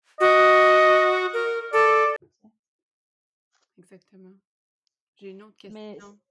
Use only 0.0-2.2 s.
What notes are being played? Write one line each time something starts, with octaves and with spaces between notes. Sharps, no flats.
F#4 D#5
A#4
A4 D5